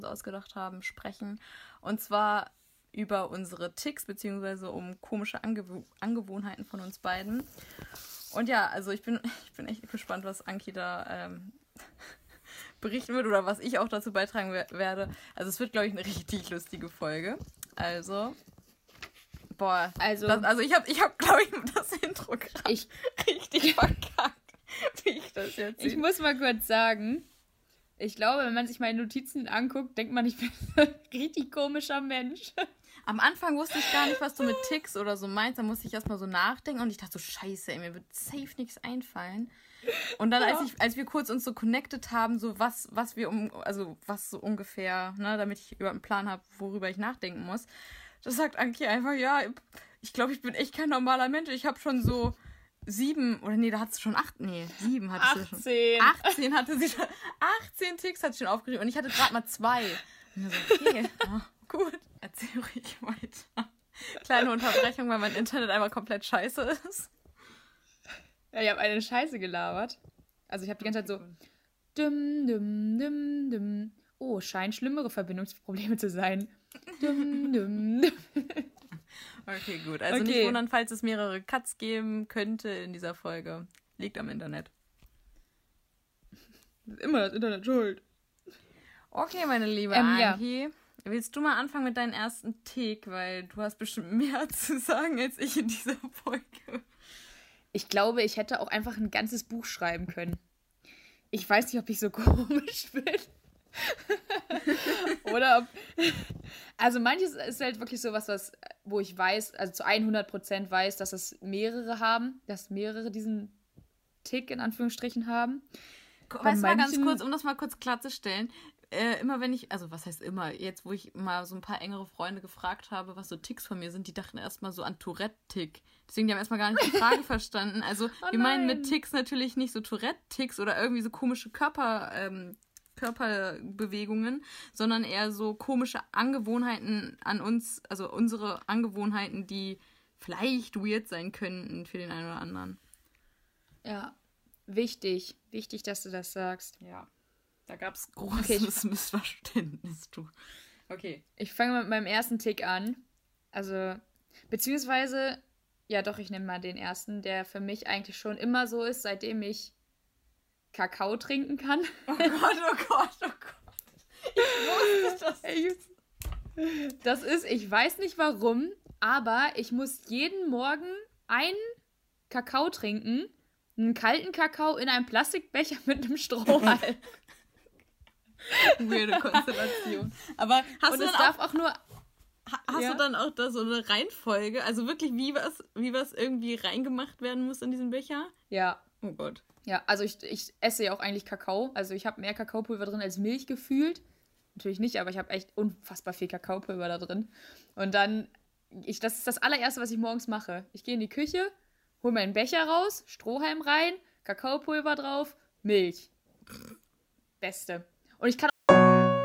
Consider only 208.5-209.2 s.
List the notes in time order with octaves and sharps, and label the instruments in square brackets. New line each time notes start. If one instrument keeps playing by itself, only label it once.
[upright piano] B2 F#3 C#5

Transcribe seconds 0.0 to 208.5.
uns ausgedacht haben, sprechen. Und zwar über unsere Ticks, beziehungsweise um komische Angew Angewohnheiten von uns beiden. Und ja, also ich bin, ich bin echt gespannt, was Anki da ähm, berichten wird oder was ich auch dazu beitragen werde. Also es wird, glaube ich, eine richtig lustige Folge. Also, boah. Also, das, also ich habe, ich hab, glaube ich, das Intro gerade richtig verkackt, wie ich das jetzt Ich muss mal kurz sagen, ich glaube, wenn man sich meine Notizen anguckt, denkt man, ich bin ein richtig komischer Mensch. Am Anfang wusste ich gar nicht, was du mit Ticks oder so meinst. Da musste ich erstmal so nachdenken und ich dachte so, scheiße, ey, mir wird safe nichts einfallen. Und dann, als, ich, als wir kurz uns so connected haben, so was, was wir um, also was so ungefähr, ne, damit ich über einen Plan habe, worüber ich nachdenken muss, das sagt Anki einfach, ja, ich glaube, ich bin echt kein normaler Mensch. Ich habe schon so sieben, oder nee, da hat sie schon acht, nee, sieben hatte 18. sie schon. 18 hatte sie schon. 18 Ticks hat sie schon aufgeschrieben und ich hatte gerade mal zwei. Und so, okay, ja, gut, erzähl ruhig weiter. Kleine Unterbrechung, weil mein Internet einfach komplett scheiße ist. Ja, ich habe eine Scheiße gelabert. Also ich habe die ganze Zeit so dum, dum, dum, dum. Oh, scheinen schlimmere Verbindungsprobleme zu sein. Dum, dum, dum. Okay, gut. Also okay. nicht wundern, falls es mehrere Cuts geben könnte in dieser Folge. Liegt am Internet. Immer das Internet schuld. Okay, meine liebe ähm, Anki. Ja. Willst du mal anfangen mit deinem ersten Tick, weil du hast bestimmt mehr zu sagen als ich in dieser Folge. Ich glaube, ich hätte auch einfach ein ganzes Buch schreiben können. Ich weiß nicht, ob ich so komisch bin. Oder ob. Also, manches ist halt wirklich so was, was, wo ich weiß, also zu 100% weiß, dass es mehrere haben, dass mehrere diesen Tick in Anführungsstrichen haben. Weißt du mal ganz kurz, um das mal kurz klarzustellen, äh, immer wenn ich, also was heißt immer, jetzt wo ich mal so ein paar engere Freunde gefragt habe, was so Ticks von mir sind, die dachten erstmal so an Tourette-Tick. Deswegen die haben erstmal gar nicht die Frage verstanden. Also oh wir meinen mit Ticks natürlich nicht so Tourette-Ticks oder irgendwie so komische Körper, ähm, Körperbewegungen, sondern eher so komische Angewohnheiten an uns, also unsere Angewohnheiten, die vielleicht weird sein könnten für den einen oder anderen. Ja, wichtig. Wichtig, dass du das sagst. Ja. Da gab es großes okay. Missverständnis, du. Okay. Ich fange mit meinem ersten Tick an. Also, beziehungsweise, ja doch, ich nehme mal den ersten, der für mich eigentlich schon immer so ist, seitdem ich Kakao trinken kann. Oh Gott, oh Gott, oh Gott. Ich wusste das. Das ist, ich weiß nicht warum, aber ich muss jeden Morgen einen Kakao trinken. Einen kalten Kakao in einem Plastikbecher mit einem Strohhalm. Weirde Konstellation. Aber hast Und du es darf auch, auch nur. Hast ja? du dann auch da so eine Reihenfolge? Also wirklich, wie was, wie was irgendwie reingemacht werden muss in diesen Becher? Ja. Oh Gott. Ja, also ich, ich esse ja auch eigentlich Kakao. Also ich habe mehr Kakaopulver drin als Milch gefühlt. Natürlich nicht, aber ich habe echt unfassbar viel Kakaopulver da drin. Und dann, ich, das ist das allererste, was ich morgens mache. Ich gehe in die Küche, hole meinen Becher raus, Strohhalm rein, Kakaopulver drauf, Milch. Beste. Und ich kann